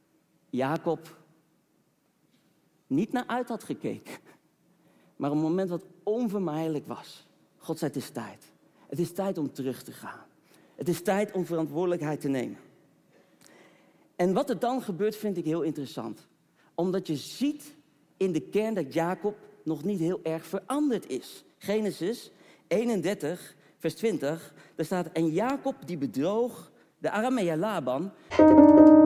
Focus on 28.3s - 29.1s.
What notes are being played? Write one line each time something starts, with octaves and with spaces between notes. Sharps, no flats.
D#4
D#4
D4
D#4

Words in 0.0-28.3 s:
Jacob niet naar uit had gekeken. Maar een moment wat onvermijdelijk was. God zei, het is tijd. Het is tijd om terug te gaan. Het is tijd om verantwoordelijkheid te nemen. En wat er dan gebeurt, vind ik heel interessant. Omdat je ziet in de kern dat Jacob nog niet heel erg veranderd is. Genesis 31, vers 20, daar staat... En Jacob die bedroog de Arameer Laban